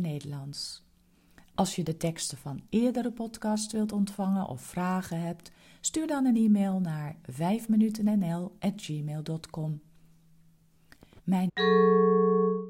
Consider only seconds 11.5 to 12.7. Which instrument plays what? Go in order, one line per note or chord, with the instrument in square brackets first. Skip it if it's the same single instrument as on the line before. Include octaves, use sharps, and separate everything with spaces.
[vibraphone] F#3 G#4 A4 C#6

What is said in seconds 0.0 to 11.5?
Nederlands. Als je de teksten van eerdere podcasts wilt ontvangen of vragen hebt, stuur dan een e-mail naar 5minutennl.gmail.com. Mijn